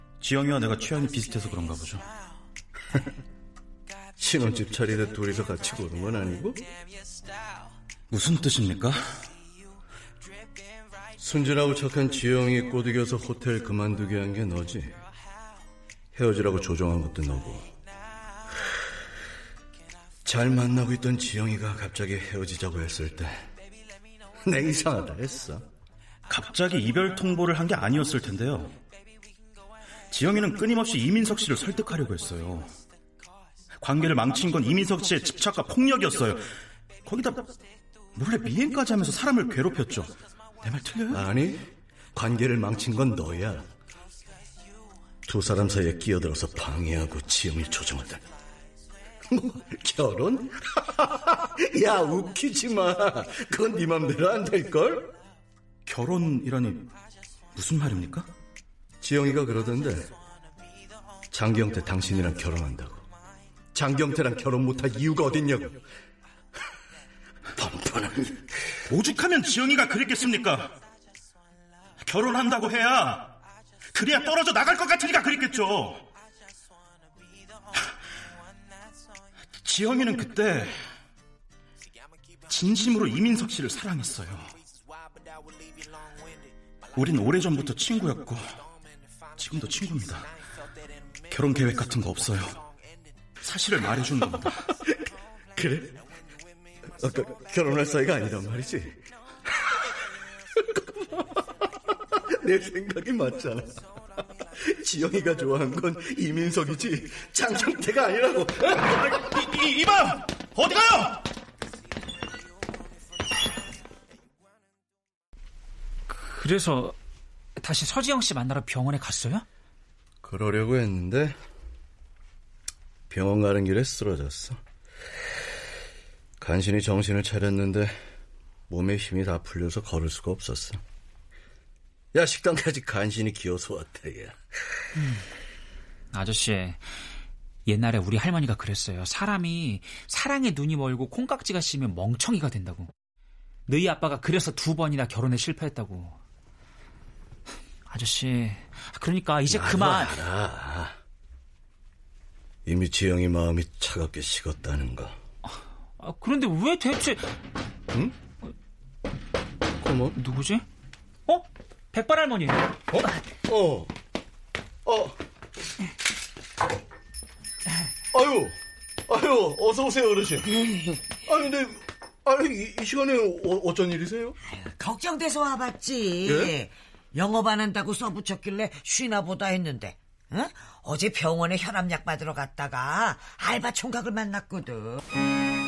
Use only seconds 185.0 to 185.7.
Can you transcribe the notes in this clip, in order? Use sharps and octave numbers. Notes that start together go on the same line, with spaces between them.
C#3 G#3 C#4 D#6